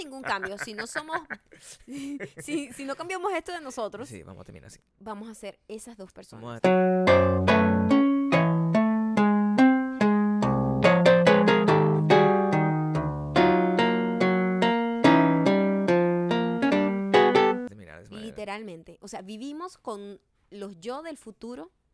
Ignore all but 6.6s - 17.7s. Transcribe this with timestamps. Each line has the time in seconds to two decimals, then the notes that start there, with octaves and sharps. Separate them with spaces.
6.64 F#3
7.07 F#2 C5 D5
7.48 A3 B4 C#5
7.91 C#4
8.32 E3 C#5 D#5
8.75 A3
9.17 G#3
9.58 C4
10.01 G#3
10.42 C2
10.84 F3 C#5 D#5
11.06 C5 D5
11.27 G#3 B4 C#5
11.48 G#4 A#4
11.68 D#3 G4 A4
12.10 G3 F#4 G#4
12.53 D#3
12.95 D2
13.36 F#3 D#4 F4
13.79 A#3
14.21 F#3
14.62 A#3
15.04 E3 C#4 D#4
15.46 G3
15.88 F3
16.31 A#3
16.62 C#4
16.72 G3 D4
17.14 B3 F#4 G#4
17.35 G4 A4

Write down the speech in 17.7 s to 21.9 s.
terminar de esa manera. Literalmente. O sea, vivimos con los yo del futuro